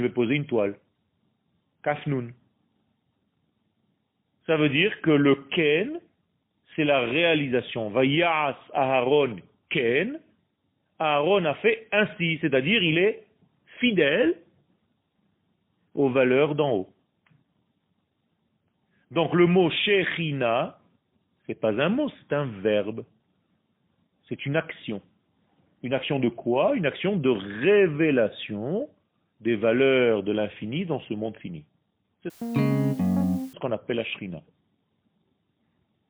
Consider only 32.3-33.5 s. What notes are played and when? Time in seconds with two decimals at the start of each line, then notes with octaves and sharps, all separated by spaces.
32.41 A#3
32.56 C#3 G#3
32.71 C4
32.99 F#2 A#3 C#4
33.17 C#4
33.21 C4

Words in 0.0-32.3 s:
vais poser une toile. Kafnun. Ça veut dire que le Ken, c'est la réalisation. Vayas Aharon Ken. Aaron a fait ainsi, c'est-à-dire il est fidèle aux valeurs d'en haut. Donc le mot Shechina, c'est pas un mot, c'est un verbe. C'est une action. Une action de quoi? Une action de révélation des valeurs de l'infini dans ce monde fini. C'est